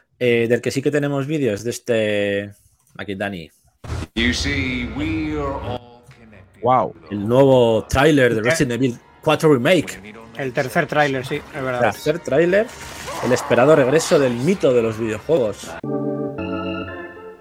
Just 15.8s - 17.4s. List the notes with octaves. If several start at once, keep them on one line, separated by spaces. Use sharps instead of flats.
C#3 A3 D4 G4
F#2 C#4 E4 A4 E6 F6
F4 C5 A5
A4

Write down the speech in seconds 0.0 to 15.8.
Eh, del que sí que tenemos vídeos de este. Aquí, Dani. You see, we are all connected. Wow. El nuevo tráiler de Resident Evil 4 Remake. El tercer tráiler, sí, es verdad. Tercer tráiler. El esperado regreso del mito de los videojuegos.